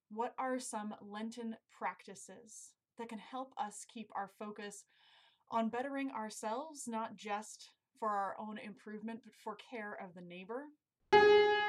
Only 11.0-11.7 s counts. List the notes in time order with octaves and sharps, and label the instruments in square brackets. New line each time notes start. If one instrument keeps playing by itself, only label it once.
[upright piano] G#4